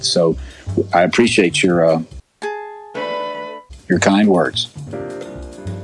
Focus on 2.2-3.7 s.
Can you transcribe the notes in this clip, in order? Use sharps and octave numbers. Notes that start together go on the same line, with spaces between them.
G#4 A5
A3 D4 B4 B5